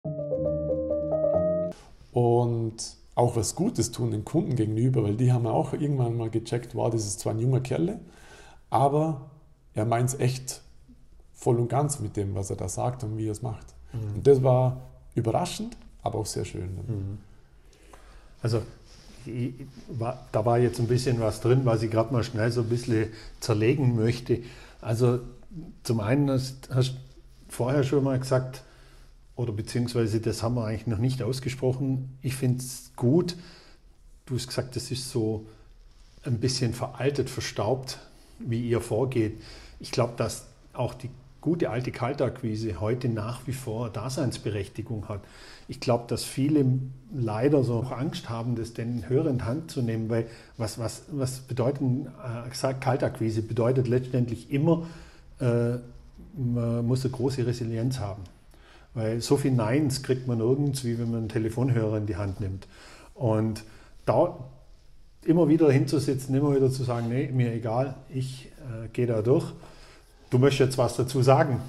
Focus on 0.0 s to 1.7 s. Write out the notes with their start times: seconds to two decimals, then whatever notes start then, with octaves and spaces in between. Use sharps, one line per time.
0.05 D3 D#5
0.18 D5
0.31 C5
0.37 D#2
0.45 D5
0.69 D#3 C5
0.90 D5
1.00 D#3
1.12 D#5
1.23 D5
1.33 F2 D#5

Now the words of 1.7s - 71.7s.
und auch was Gutes tun den Kunden gegenüber, weil die haben auch irgendwann mal gecheckt, wow, das ist zwar ein junger Kerl, aber er meint es echt voll und ganz mit dem, was er da sagt und wie er es macht. Mhm. Und das war überraschend, aber auch sehr schön. Mhm. Also da war jetzt ein bisschen was drin, was ich gerade mal schnell so ein bisschen zerlegen möchte. Also zum einen hast, du vorher schon mal gesagt, oder beziehungsweise das haben wir eigentlich noch nicht ausgesprochen. Ich finde es gut. Du hast gesagt, das ist so ein bisschen veraltet, verstaubt, wie ihr vorgeht. Ich glaube, dass auch die gute alte Kaltakquise heute nach wie vor Daseinsberechtigung hat. Ich glaube, dass viele leider so auch Angst haben, das den Hörer in die Hand zu nehmen, weil was, was, was bedeutet äh, Kaltakquise? Bedeutet letztendlich immer, äh, man muss eine große Resilienz haben. Weil so viel Neins kriegt man nirgends, wie wenn man einen Telefonhörer in die Hand nimmt. Und da immer wieder hinzusitzen, immer wieder zu sagen, nee, mir egal, ich äh, gehe da durch Du möchtest jetzt was dazu sagen.